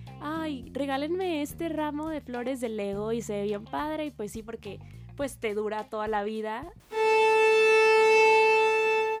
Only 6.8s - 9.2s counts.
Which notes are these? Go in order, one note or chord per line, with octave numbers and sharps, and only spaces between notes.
A4 A5